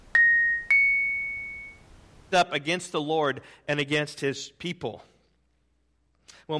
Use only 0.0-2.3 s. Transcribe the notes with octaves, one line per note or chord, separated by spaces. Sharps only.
A#6
C#7